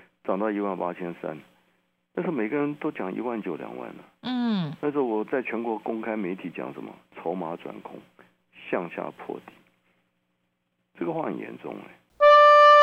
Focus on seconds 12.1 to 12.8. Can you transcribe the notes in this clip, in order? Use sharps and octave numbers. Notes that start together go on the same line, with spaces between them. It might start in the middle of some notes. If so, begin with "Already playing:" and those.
D5